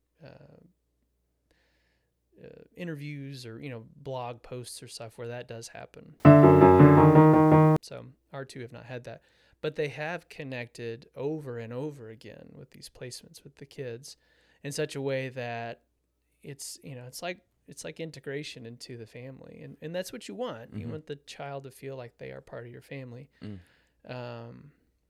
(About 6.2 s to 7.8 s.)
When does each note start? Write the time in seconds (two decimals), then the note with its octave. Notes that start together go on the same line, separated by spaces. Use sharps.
6.25 D3 E5
6.43 F#2
6.61 F#2
6.79 D3
6.97 D#3
7.15 D#3
7.33 D#3
7.51 D#3